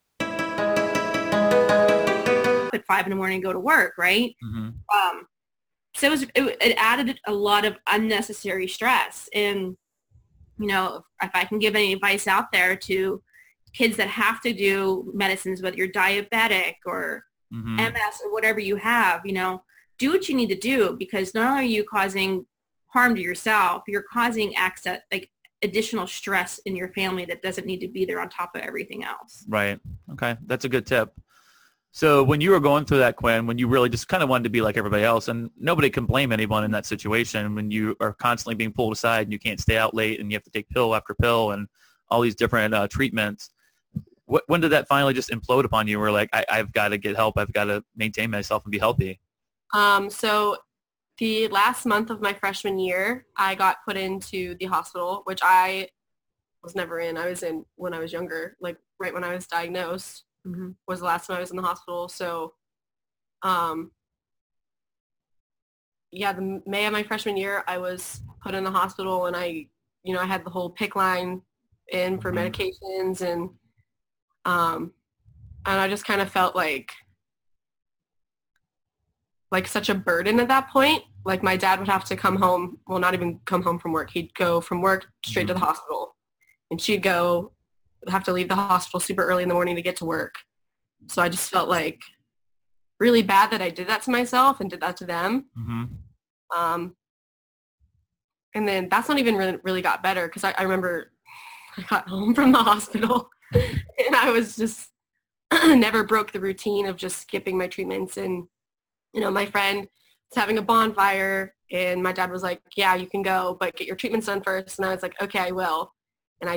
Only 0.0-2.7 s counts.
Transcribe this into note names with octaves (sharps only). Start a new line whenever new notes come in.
E4
E4
G#3
E4
E4
E4
G#3
B3
G#3
E4
G4
B3
B3